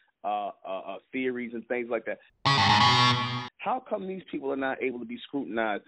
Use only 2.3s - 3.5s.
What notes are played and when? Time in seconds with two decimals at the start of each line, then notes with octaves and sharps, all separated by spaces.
2.46 C#3
2.58 G2
2.69 G#2
2.80 B2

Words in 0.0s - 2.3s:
uh, uh, uh, theories and things like that.